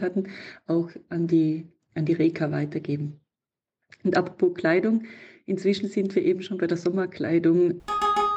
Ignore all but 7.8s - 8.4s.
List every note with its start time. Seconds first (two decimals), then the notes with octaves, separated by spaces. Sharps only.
7.88 G#4
8.02 G#4
8.16 G#4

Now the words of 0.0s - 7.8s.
hatten, auch an die, an die Reka weitergeben. Und apropos Kleidung, inzwischen sind wir eben schon bei der Sommerkleidung